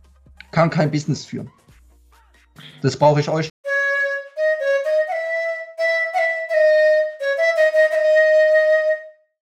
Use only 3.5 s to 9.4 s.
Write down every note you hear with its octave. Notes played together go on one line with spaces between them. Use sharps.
C#5
D#5
C#5
D#5
F#5
E5
E5
F#5
E5
E5
D#5
C#5
E5
D#5
D#5
E5
D#5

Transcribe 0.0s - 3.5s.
kann kein Business führen. Das brauche ich euch